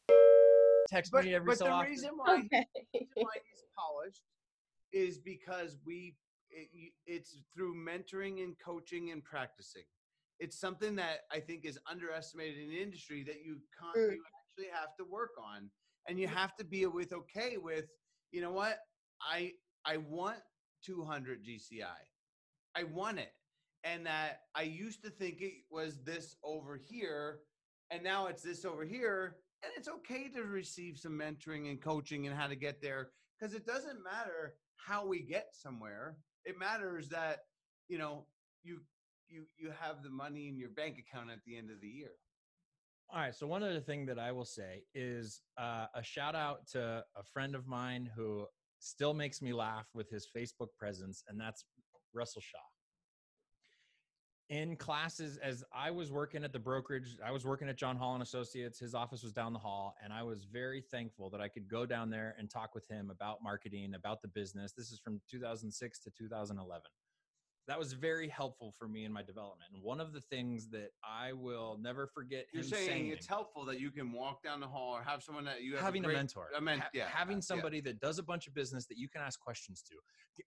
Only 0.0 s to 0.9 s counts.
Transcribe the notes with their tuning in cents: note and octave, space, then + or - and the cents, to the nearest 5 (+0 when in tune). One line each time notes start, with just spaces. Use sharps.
A#4 +0 C#5 +35